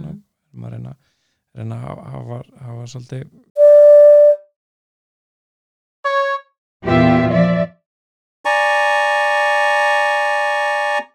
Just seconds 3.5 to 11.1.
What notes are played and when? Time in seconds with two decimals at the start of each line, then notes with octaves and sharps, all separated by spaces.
3.57 D5
6.04 C#5
6.84 E2 A#2 B3 F4 G4 E5
7.30 F3 D5 E5
8.45 D5 G#5 A#5 C#6